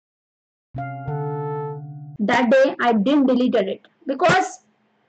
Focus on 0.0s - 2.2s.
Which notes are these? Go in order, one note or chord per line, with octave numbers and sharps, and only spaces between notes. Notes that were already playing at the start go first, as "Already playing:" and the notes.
C3 C#4 F5
D3 A4 F#5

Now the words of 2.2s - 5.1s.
that day i didn't deleted it because